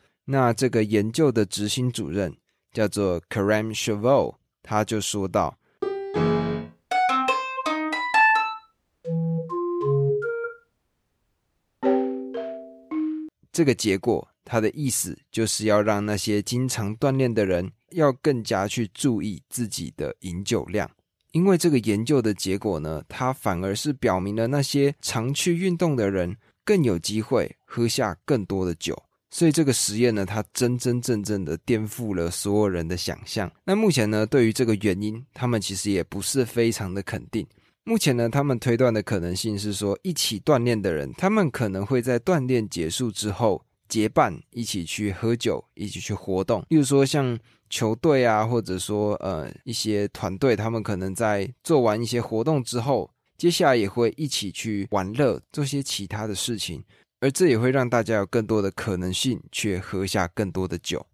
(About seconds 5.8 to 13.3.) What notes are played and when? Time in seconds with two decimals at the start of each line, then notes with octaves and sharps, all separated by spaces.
5.82 G4
6.14 F#1 E3 G#4
6.91 F#5
7.09 C4
7.28 C5
7.66 D#4
7.92 B5
8.14 A5
8.35 E6
9.07 E3
9.51 F4
9.83 C#3
10.23 A#4
11.83 C4 G4 B4 C#5 G5
12.34 A#4 E5
12.91 D#4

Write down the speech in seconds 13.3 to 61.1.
这个结果，他的意思就是要让那些经常锻炼的人，要更加去注意自己的饮酒量。因为这个研究的结果呢，它反而是表明了那些常去运动的人更有机会喝下更多的酒，所以这个实验呢，它真真正正的颠覆了所有人的想象。那目前呢，对于这个原因，他们其实也不是非常的肯定。目前呢，他们推断的可能性是说，一起锻炼的人，他们可能会在锻炼结束之后。结伴一起去喝酒，一起去活动。例如说，像球队啊，或者说呃一些团队，他们可能在做完一些活动之后，接下来也会一起去玩乐，做些其他的事情。而这也会让大家有更多的可能性去喝下更多的酒。